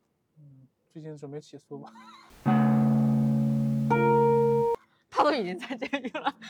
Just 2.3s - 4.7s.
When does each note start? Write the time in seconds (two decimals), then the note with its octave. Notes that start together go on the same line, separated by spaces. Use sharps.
2.46 C#3 A3 F#5
3.90 A#4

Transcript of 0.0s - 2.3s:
嗯，最近准备起诉吧。